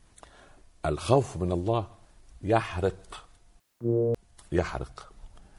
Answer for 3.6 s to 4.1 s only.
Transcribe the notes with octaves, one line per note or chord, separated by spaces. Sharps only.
A#2